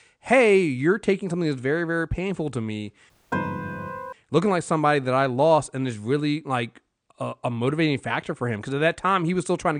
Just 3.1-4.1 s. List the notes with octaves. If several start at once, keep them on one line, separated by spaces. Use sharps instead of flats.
G1 F2 G#2 B4 C5